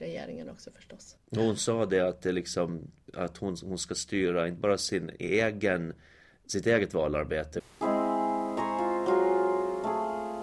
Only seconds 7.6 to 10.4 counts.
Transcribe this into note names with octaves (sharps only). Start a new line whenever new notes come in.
G#3 C4 E4 G#4
C5 G#5 A#5 C#6
F4
F#3 F4 G#4
A3 G#4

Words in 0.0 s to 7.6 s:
regeringen också förstås. Hon sa det att, det liksom, att hon, hon ska styra inte bara sin egen sitt eget valarbete